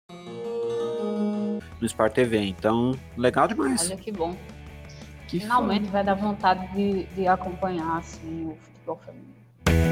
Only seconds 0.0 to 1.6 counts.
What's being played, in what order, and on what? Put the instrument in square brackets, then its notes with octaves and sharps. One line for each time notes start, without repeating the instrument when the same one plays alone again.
[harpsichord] F3
A#2
A#3
A#2
D4
A#2 D#4
G#3
G#3
A#2